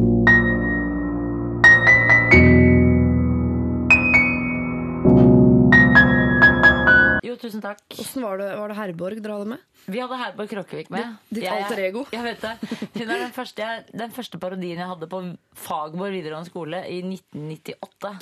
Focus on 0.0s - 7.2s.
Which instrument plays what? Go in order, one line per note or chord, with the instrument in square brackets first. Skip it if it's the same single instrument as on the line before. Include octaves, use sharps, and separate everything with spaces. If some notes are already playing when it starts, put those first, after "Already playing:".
Already playing: [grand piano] A#1 A#2 F#3
A#6
A#6
B6
B6
E2 B2 F#3 C#7
D#7
C#7
C#2 B2 F#3
A#6
G#6
G#6
G#6
F#6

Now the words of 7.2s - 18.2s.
Jo, tusen takk. Åssen var det, var det Herborg dere hadde med? Vi hadde Herborg Krokkevik med. Ditt Jeg- alter ego. Jeg vet det. Hun er den første, jeg- den første parodien jeg hadde på Fagborg videregående skole i 1998.